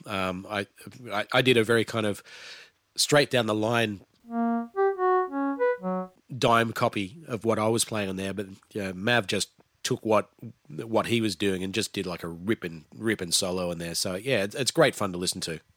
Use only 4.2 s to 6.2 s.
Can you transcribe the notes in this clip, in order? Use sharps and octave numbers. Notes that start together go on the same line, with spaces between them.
A#3
G4
F#4
C#4
B4
F#3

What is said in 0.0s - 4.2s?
Um, I, I, I did a very kind of straight down the line